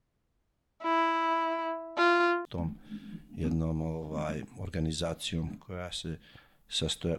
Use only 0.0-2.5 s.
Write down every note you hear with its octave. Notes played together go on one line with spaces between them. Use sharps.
E4
F4